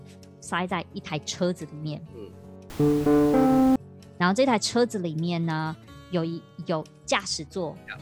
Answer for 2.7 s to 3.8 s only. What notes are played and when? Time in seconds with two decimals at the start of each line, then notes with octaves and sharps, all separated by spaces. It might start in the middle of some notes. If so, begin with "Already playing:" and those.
2.80 D3
3.06 D3
3.34 C4